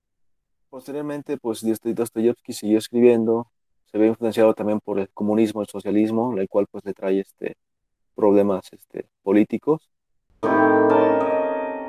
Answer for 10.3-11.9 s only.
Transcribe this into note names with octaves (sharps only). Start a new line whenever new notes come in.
A2 D#3 C4 G4
C#4 A#4 D#5 A5
D#5